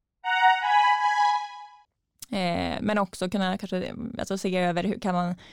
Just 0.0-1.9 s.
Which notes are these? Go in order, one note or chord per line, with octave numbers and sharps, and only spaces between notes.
F#5 A#5
G#5 B5
G#5 B5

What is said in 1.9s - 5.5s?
Eh, men också kunna kanske alltså se över hur kan man